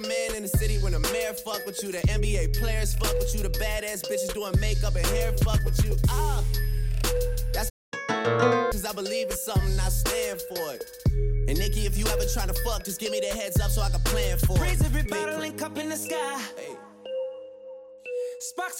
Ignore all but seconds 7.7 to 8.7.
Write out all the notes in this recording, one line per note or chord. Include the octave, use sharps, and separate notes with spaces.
C#5
A3 E4 F#4
A#2
B3 F4
C5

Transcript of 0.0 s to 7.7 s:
man in the city when the mayor fuck with you, the NBA players fuck with you, the badass bitches doing makeup and hair fuck with you. Ah. That's